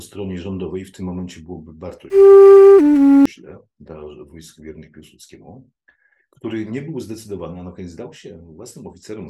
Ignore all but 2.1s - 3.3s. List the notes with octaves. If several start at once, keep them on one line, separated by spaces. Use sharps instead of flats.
G4
D4
C#4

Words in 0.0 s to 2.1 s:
stronie rządowej, w tym momencie byłoby bardzo